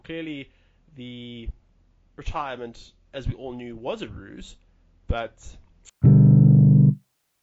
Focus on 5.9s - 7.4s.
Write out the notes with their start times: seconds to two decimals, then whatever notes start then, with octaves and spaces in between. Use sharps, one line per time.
6.04 B2 D3 G3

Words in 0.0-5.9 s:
clearly, the retirement, as we all knew, was a ruse. But